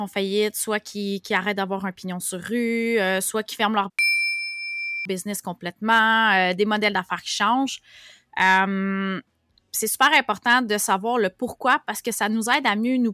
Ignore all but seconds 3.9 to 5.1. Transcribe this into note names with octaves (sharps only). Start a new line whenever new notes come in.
D7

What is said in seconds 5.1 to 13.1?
business complètement, des modèles d'affaires qui changent. c'est super important de savoir le pourquoi parce que ça nous aide à mieux nous